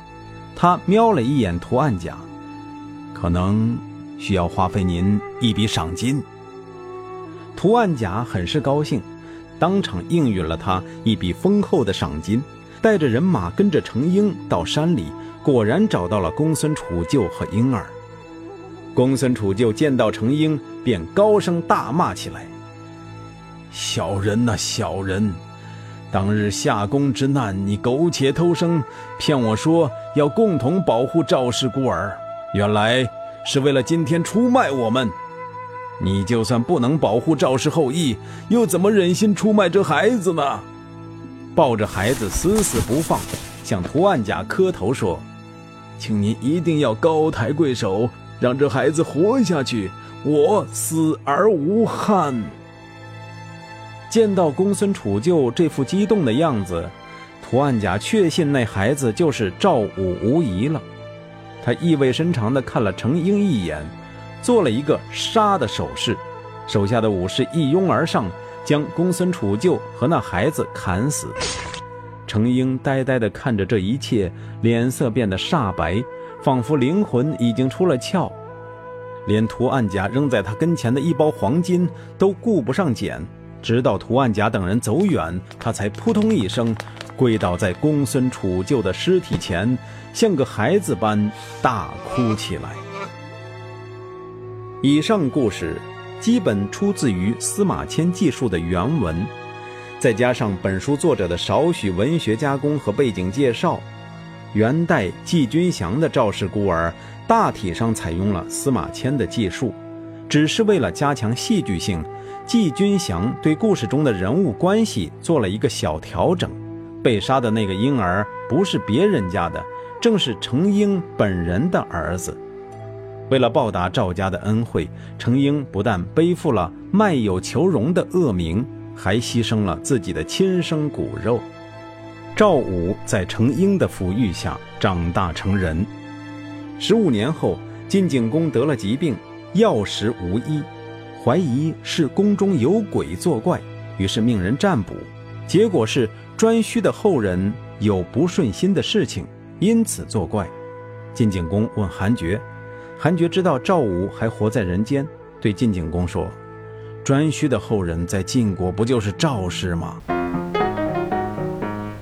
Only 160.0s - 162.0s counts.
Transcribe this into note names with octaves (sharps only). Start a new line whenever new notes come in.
F2 F4
F3
G#4
G#2 F#4
D#4
D#3 F#3
F4
G#2 F#4
D#3 F#3
G#2